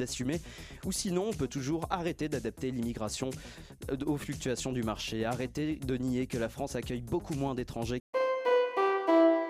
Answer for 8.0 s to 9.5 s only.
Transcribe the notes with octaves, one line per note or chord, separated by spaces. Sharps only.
C5
B4
G4
E4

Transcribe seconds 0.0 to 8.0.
d'assumer. Ou sinon, on peut toujours arrêter d'adapter l'immigration euh, aux fluctuations du marché, arrêter de nier que la France accueille beaucoup moins d'étrangers